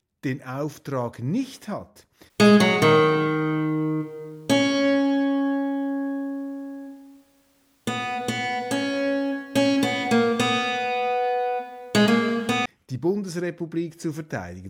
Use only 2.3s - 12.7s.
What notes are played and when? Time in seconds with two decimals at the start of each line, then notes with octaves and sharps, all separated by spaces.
2.40 G#3
2.60 F#3
2.82 D#3
4.49 C#4
7.87 B3
8.28 B3
8.71 C#4
9.55 C#4
9.83 B3
10.11 A#3
10.40 B3
11.95 G#3
12.08 A#3
12.49 B3